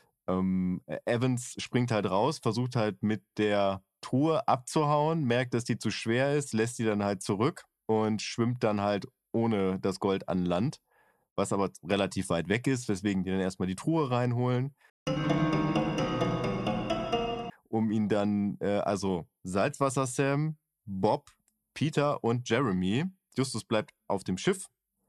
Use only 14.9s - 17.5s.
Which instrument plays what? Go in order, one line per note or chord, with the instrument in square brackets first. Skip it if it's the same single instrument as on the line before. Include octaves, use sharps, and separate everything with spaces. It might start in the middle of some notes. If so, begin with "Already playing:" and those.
[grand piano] D3 [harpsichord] C4
[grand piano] D#3
D3
[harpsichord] E3
[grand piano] D#3
[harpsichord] G3
[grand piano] E3
[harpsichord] G#2
[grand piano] B2 [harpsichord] C4
[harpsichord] E3
G3
G#2
E4
A#3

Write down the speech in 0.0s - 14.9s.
Ähm, Evans springt halt raus, versucht halt mit der Truhe abzuhauen, merkt, dass die zu schwer ist, lässt die dann halt zurück und schwimmt dann halt ohne das Gold an Land, was aber relativ weit weg ist, weswegen die dann erstmal die Truhe reinholen,